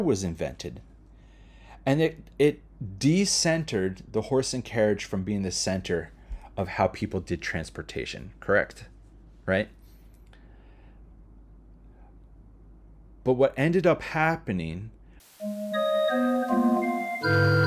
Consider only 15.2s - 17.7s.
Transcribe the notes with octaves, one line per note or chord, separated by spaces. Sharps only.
G#3
C#5 D#5 D#6
B3 C5
G#3 A#3 B3 F4
F5
G#2 D3 E4 B4 F6 G6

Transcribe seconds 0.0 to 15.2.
was invented. And it it decentered the horse and carriage from being the center of how people did transportation, correct? Right? But what ended up happening